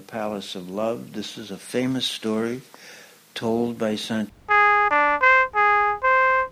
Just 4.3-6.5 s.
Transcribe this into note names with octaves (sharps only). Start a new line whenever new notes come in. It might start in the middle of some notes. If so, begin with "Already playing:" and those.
G#4
D4
C5
G#4
C5